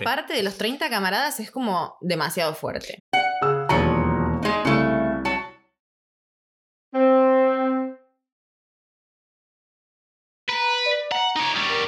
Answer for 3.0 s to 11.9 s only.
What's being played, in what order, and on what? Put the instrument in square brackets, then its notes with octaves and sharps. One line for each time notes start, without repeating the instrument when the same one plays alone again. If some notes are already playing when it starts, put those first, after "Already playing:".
[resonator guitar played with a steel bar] F#5
[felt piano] C#3 G#4 E6
[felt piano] E1 D#2 A#5 [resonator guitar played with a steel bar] F3 F#3
[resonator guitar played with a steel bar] G#3 D#4
[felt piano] C2 [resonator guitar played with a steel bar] C#3 A3
[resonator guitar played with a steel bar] F#3 A5
[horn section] C4
[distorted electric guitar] B4 [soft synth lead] A#5
[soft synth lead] D5
[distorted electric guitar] F#5 [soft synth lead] A#5
[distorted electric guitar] D#4 C#5
G3 C#4
[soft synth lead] A#4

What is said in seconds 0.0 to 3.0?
Que parte de los 30 camaradas es como demasiado fuerte.